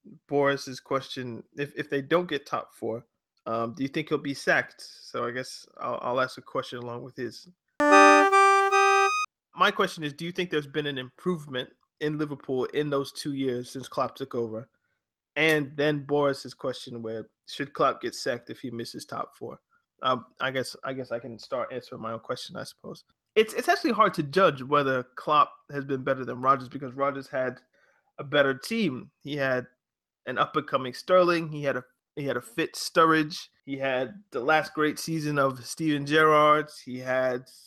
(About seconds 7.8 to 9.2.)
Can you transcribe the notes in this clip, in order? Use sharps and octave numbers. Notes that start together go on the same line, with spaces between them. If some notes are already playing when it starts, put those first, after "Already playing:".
Already playing: D4
G4 D#6
G4 D6
G4 D#6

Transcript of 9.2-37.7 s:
my question is: Do you think there's been an improvement in Liverpool in those two years since Klopp took over? And then Boris's question: Where should Klopp get sacked if he misses top four? Um, I guess I guess I can start answering my own question. I suppose it's it's actually hard to judge whether Klopp has been better than Rodgers because Rodgers had a better team. He had an up and coming Sterling. He had a he had a fit Sturridge. He had the last great season of Steven Gerrard. He had